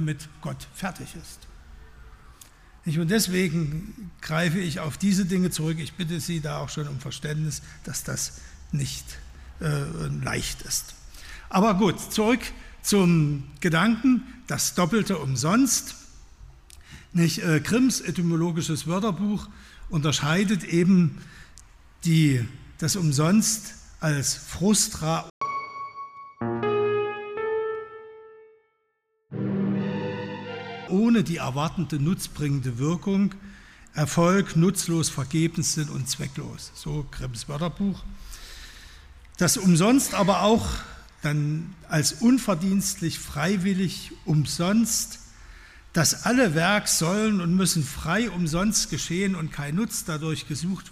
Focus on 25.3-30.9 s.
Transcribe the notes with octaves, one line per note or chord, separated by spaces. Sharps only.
C#6
A#2
G#4
A4
G#2 B2 D#3 G3
B4 A5 A#5
A#4 F5 G5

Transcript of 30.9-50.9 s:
ohne die erwartende nutzbringende Wirkung, Erfolg, nutzlos, vergebens sind und zwecklos. So Grimms Wörterbuch. Das Umsonst aber auch dann als unverdienstlich, freiwillig, umsonst, dass alle Werk sollen und müssen frei umsonst geschehen und kein Nutz dadurch gesucht